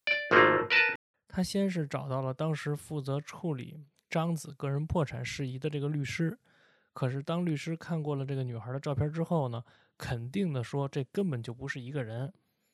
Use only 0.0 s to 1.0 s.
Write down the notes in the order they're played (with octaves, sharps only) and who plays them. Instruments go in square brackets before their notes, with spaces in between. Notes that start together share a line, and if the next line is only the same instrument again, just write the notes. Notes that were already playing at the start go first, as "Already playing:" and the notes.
[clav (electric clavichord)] D5
G#1 F3 A3 A#3
A#4 B4 A5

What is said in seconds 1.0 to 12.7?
他先是找到了当时负责处理张子个人破产事宜的这个律师，可是当律师看过了这个女孩的照片之后呢，肯定的说这根本就不是一个人。